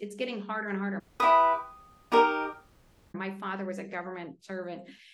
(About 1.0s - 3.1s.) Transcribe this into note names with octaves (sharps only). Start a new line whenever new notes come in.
E4 G4 B4 D#6
D#4 G4 A#4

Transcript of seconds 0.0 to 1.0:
It's getting harder and harder.